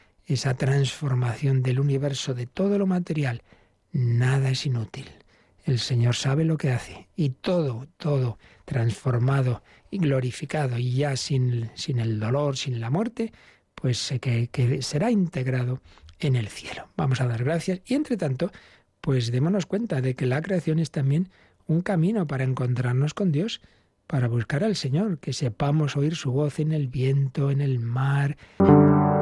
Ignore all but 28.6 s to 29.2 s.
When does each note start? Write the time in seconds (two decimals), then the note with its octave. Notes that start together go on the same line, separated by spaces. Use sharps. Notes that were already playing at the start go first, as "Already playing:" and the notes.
Already playing: F#2 G3
28.68 D3